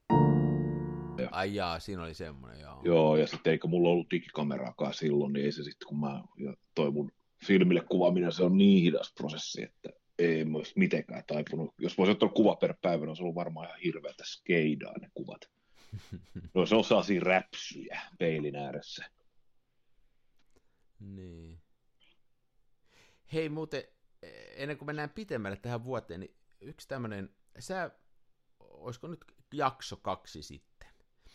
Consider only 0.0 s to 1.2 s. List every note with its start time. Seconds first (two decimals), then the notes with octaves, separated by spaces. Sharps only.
0.10 D2 D3 F3 A#3 A#5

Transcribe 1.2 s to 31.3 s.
Ja... Ai jaa, siinä oli semmoinen, joo. Joo, ja sitten eikä mulla ollut digikameraakaan silloin, niin ei se sitten, kun mä, ja toi mun filmille kuvaaminen, se on niin hidas prosessi, että ei mä olisi mitenkään taipunut. Jos voisi ottaa kuva per päivä, niin olisi ollut varmaan ihan hirveätä skeidaa ne kuvat. No se osaa siinä räpsyjä peilin ääressä. Niin. Hei muuten, ennen kuin mennään pitemmälle tähän vuoteen, niin yksi tämmöinen, sä, olisiko nyt jakso kaksi sitten,